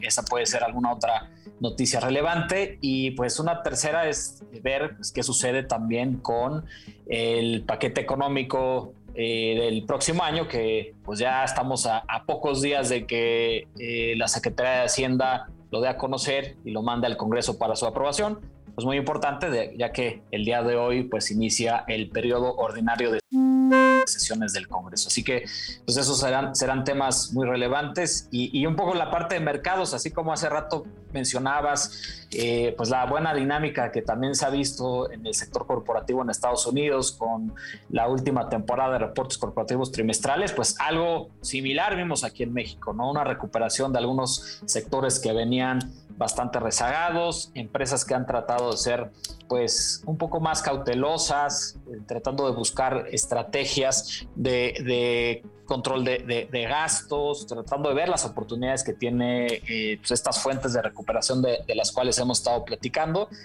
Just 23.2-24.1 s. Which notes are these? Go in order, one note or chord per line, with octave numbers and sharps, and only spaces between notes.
C4
C5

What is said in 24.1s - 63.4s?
sesiones del Congreso. Así que pues esos serán, serán temas muy relevantes y, y un poco la parte de mercados, así como hace rato mencionabas, eh, pues la buena dinámica que también se ha visto en el sector corporativo en Estados Unidos con la última temporada de reportes corporativos trimestrales, pues algo similar vimos aquí en México, ¿no? Una recuperación de algunos sectores que venían bastante rezagados, empresas que han tratado de ser pues un poco más cautelosas, eh, tratando de buscar estrategias de, de control de, de, de, gastos, tratando de ver las oportunidades que tiene eh, pues estas fuentes de recuperación de, las cuales hemos estado platicando.